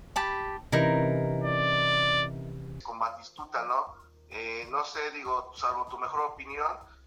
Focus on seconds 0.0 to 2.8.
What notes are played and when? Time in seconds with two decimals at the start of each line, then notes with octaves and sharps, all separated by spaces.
0.16 G4 A5 B5
0.72 C3 E3 C#4 D#4 E4 A#4
1.44 D5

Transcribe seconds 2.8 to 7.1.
con Batistuta, ¿no? Eh, no sé, digo, salvo tu mejor opinión,